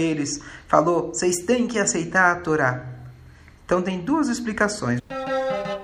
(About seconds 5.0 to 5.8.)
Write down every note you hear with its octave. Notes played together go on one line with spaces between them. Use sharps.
C4
C4
G3
G3